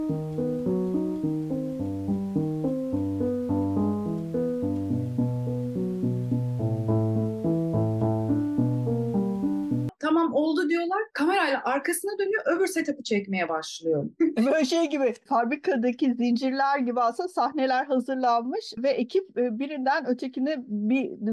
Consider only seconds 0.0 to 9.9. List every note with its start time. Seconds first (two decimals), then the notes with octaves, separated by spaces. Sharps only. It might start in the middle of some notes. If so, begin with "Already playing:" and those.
Already playing: D#4
0.09 D#3
0.38 B3
0.66 F#3
0.94 D#4
1.23 D#3
1.50 C4
1.79 G2
2.08 G3
2.35 D#3
2.64 C4
2.92 G2
3.20 B3
3.49 G2
3.76 G#3
4.06 E3
4.34 B3
4.62 G2
4.90 B2
5.18 B2
5.47 B3
5.75 F#3
6.03 B2
6.31 B2
6.59 A2
6.88 A2
7.16 A3
7.44 E3
7.73 A2
8.01 A2
8.29 D4
8.58 B2
8.86 A#3
9.14 G3
9.43 D4
9.71 B2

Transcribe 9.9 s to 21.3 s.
Tamam oldu diyorlar. Kamerayla arkasına dönüyor. Öbür setup'ı çekmeye başlıyor. Böyle şey gibi fabrikadaki zincirler gibi aslında sahneler hazırlanmış ve ekip e, birinden ötekine bir